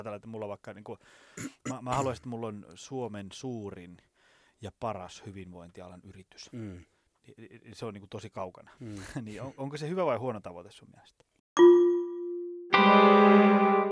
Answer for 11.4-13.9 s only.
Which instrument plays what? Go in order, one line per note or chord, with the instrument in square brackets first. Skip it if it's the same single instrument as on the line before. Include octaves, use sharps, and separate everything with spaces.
[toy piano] F4 D6
[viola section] G3 G#3 [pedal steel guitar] G4 B4 C5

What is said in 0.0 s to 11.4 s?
Ajatellaan, että mulla vaikka, niin kuin, mä, mä haluaisin, että mulla on Suomen suurin ja paras hyvinvointialan yritys. Mm. Se on niin kuin, tosi kaukana. Mm. niin on, onko se hyvä vai huono tavoite sun mielestä?